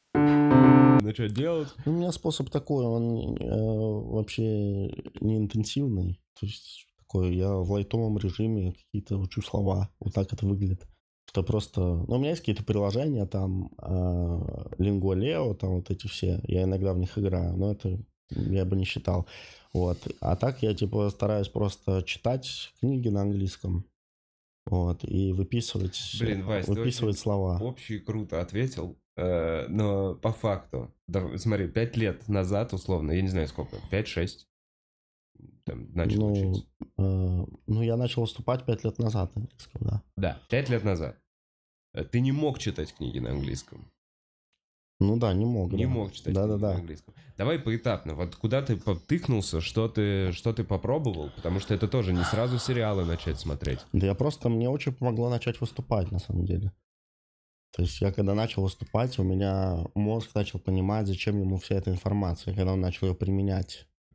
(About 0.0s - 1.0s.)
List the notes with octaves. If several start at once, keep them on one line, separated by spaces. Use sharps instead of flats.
D3
C3
D3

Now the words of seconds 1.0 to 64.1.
начать делать. Ну, У меня способ такой, он э, вообще не интенсивный. То есть такой, я в лайтовом режиме какие-то учу слова. Вот так это выглядит. Это просто... Ну, у меня есть какие-то приложения, там, Lingua Leo, там вот эти все. Я иногда в них играю, но это я бы не считал. Вот. А так я, типа, стараюсь просто читать книги на английском. Вот. И выписывать, Блин, Вась, ты выписывать очень слова. Общий круто ответил, э, но по факту, да, смотри, пять лет назад, условно, я не знаю сколько, пять-шесть, там, начал Ну, учиться. э, ну, я начал выступать пять лет назад да. Да, пять лет назад. Э, Ты не мог читать книги на английском. Ну да, не мог. Не да. мог читать книги на Да-да-да. английском. Давай поэтапно. Вот куда ты потыкнулся, что ты, что ты попробовал? Потому что это тоже не сразу сериалы начать смотреть. Да я просто, мне очень помогло начать выступать, на самом деле. То есть я когда начал выступать, у меня мозг начал понимать, зачем ему вся эта информация, когда он начал ее применять